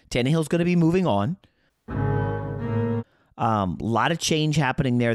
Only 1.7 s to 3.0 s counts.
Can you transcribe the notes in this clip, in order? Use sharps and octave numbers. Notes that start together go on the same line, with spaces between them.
G#1 C#3
A2 A#3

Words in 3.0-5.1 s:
A um, lot of change happening there.